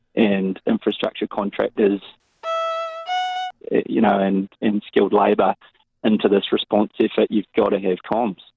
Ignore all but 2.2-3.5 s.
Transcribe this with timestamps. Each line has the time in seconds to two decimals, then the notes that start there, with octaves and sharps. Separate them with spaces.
2.44 E5
3.08 F#5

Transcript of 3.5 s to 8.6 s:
you know, and, and skilled labour into this response effort, you've got to have comms.